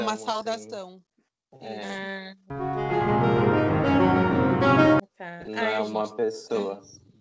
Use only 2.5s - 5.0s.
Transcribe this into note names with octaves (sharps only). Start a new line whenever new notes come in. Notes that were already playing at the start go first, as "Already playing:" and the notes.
Already playing: C#3
F#4
G#3
F3 G#4
A#2
C3 G#3
A#2 A#4
G#2 C4
G#2 D#4
F#2 D#3
G#2 C#4
F#2
F#3
G#2 A#4
A#2
C3 C4
A#2 F#3
C3 C#4
C#3 D#4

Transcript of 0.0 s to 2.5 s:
É uma assim, saudação. é. Ah,